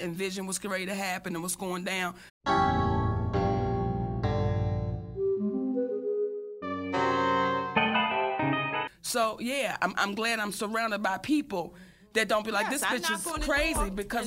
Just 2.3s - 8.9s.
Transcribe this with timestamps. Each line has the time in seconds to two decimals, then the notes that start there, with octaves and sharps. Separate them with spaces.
2.46 F#1 E2 A2 C#4 E4 G4 A5 C#6
3.34 A#1 G2 B2 F3
3.69 C2
4.24 G2 D3
5.16 G4
5.39 G#3
5.52 C4
5.75 B4
5.90 G#4
6.03 G#4
6.62 F#2 D5
6.94 C3 F#3 G4 C5 C#5
7.76 A3 A4 D#5 F#5 G5
7.94 F5 A5 B5 D#6 F#6
8.11 G4 C5 E5 G5
8.39 C#3 D#4
8.53 D#5
8.73 G#4 A4 B4 F#5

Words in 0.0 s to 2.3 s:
envision what's ready to happen and what's going down.